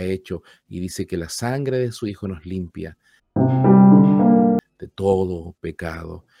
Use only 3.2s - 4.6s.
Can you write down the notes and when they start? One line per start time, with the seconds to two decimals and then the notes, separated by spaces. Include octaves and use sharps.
3.36 C3
3.64 G3
3.91 D3
4.19 A#3